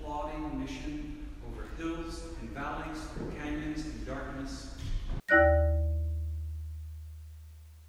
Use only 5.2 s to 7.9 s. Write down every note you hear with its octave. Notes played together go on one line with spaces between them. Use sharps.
D#2 E4 D5 F#6 A#6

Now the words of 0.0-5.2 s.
plodding mission over hills and valleys, canyons and darkness,